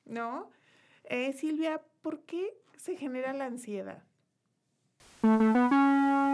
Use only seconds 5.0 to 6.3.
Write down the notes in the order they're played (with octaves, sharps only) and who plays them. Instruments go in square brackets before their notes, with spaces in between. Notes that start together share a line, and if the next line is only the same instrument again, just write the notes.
[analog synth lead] A3
A3
B3
C#4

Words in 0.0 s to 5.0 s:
¿No? Eh, Silvia, ¿por qué se genera la ansiedad?